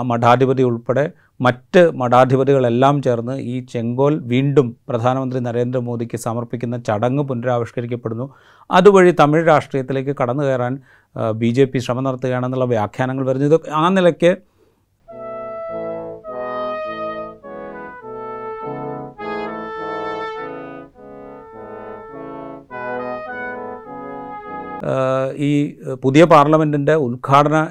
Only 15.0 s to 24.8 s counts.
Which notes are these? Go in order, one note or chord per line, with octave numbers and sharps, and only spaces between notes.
B2 A3 E5
A2 E3 A3
B2 G#3 B3 D#5
A2 E3 A3
F#2 E3 G#3 B3 C#5
B4
B2 A3 A4
C#3 E3 G#3 B3
G#2 E3 A3 G#4
A4
G#2 E3 A3
C#3 E3 B3
C#3 G#3 B3
A4
A2 G#3 B3
C#3 E3 A3
B2 G#3 B3 B4
D#5
A2 G#3 B3 F#5
A4
C#3 F#3 B3 G#4
F#2 D#3 G#3 B3